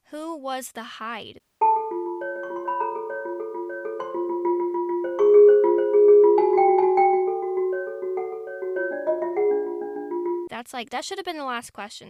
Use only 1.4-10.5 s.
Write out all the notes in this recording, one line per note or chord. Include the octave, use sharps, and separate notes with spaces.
A4 A5
A4
F4
F4
C#5
C#5
C#6
F4
C6
C#5 B5
A4 A#5
A4
C#5
F4
A4
F4
C#5
A4
C5 C6
F4
F4
F4
F4
F4
F4
C5
G#4 C#6
G#4
C5
F4
C5
G#4
G#4
F4
F#4 G#5
F#4 G5
F#4
F#4 G#5
F#4 G5
F#4
A4
F#4
F#4
C#5
A4
F#4
A4 F#5
A4
C#5
F#4
F4 C#5
D4 D5
F4 D#5
F4 E5
G#4 F#5
D4
F4
D4
D4
F4
F4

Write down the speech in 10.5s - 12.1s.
That's like, that should have been the last question.